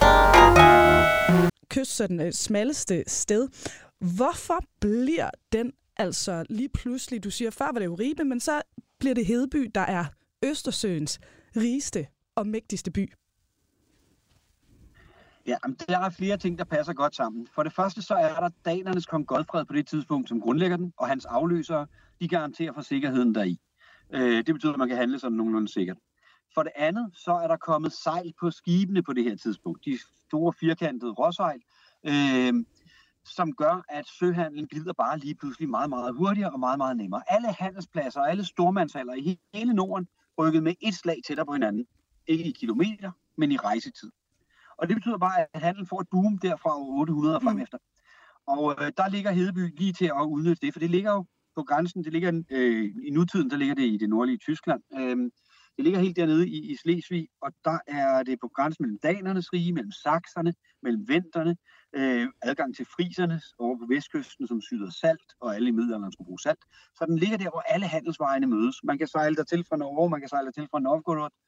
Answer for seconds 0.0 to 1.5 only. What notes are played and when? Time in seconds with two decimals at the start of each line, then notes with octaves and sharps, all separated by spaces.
0.01 F#1 G#3 D4 G4 A#4
0.34 B2 F4 G#4 A#5
0.56 D#2 D#5 E5 F#5 G#5
1.29 F3 F#4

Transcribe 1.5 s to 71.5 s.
kyst, så den øh, smalleste sted. Hvorfor bliver den altså lige pludselig, du siger, før var det jo Ribe, men så bliver det Hedeby, der er Østersøens rigeste og mægtigste by? Ja, men der er flere ting, der passer godt sammen. For det første så er der danernes kong Godfred på det tidspunkt, som grundlægger den, og hans afløsere, de garanterer for sikkerheden deri. Øh, det betyder, at man kan handle sådan nogenlunde sikkert. For det andet, så er der kommet sejl på skibene på det her tidspunkt. De store firkantede råsejl, øh, som gør, at søhandlen glider bare lige pludselig meget, meget hurtigere og meget, meget nemmere. Alle handelspladser og alle stormandshaller i hele Norden rykket med et slag tættere på hinanden. Ikke i kilometer, men i rejsetid. Og det betyder bare, at handelen får et boom derfra 800 og frem mm. efter. Og øh, der ligger Hedeby lige til at udnytte det, for det ligger jo på grænsen, det ligger øh, i nutiden, der ligger det i det nordlige Tyskland. Øh, det ligger helt dernede i, i Slesvig, og der er det på grænsen mellem danernes rige, mellem sakserne, mellem venterne, øh, adgang til friserne over på vestkysten, som syder salt, og alle i middelalderen skulle bruge salt. Så den ligger der, hvor alle handelsvejene mødes. Man kan sejle der til fra Norge, man kan sejle der til fra Novgorod,